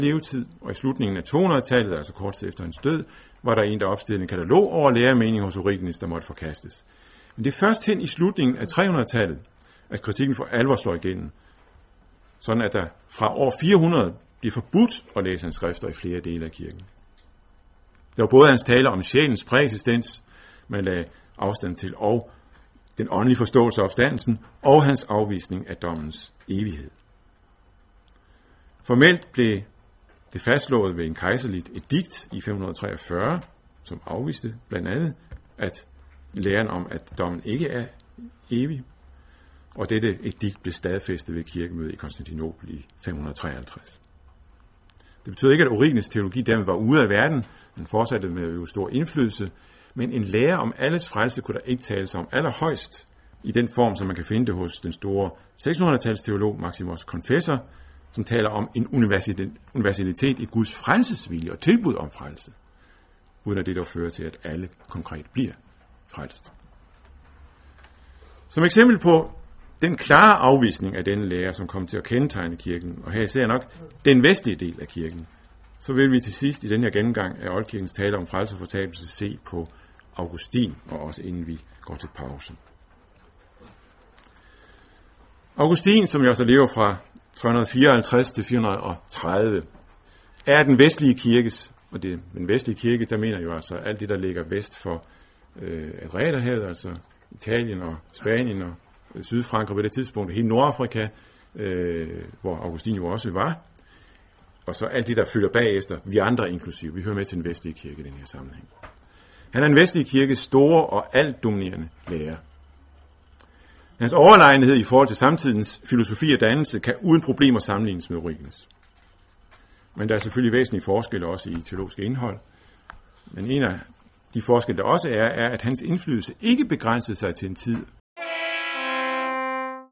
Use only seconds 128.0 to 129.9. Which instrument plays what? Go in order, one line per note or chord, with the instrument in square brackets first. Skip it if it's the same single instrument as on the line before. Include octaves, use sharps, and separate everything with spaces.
[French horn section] F3 C#4 E4
[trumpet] C4